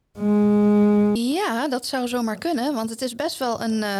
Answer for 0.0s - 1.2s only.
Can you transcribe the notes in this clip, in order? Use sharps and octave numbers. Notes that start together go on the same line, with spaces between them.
G#3